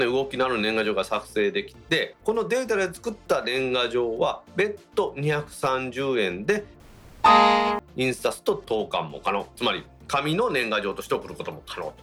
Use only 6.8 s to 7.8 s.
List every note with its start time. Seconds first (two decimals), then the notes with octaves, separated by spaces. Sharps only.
7.24 G#3 A#3 A5 D#6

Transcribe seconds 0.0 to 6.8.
動きのある年賀状が作成できてこのデータで作った年賀状は別途230円で